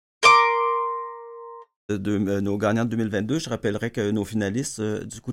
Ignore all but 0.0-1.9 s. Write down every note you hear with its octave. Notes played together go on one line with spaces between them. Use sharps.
A#4 C6 D6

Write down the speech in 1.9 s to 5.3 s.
de nos gagnants de 2022, je rappellerai que nos finalistes du coup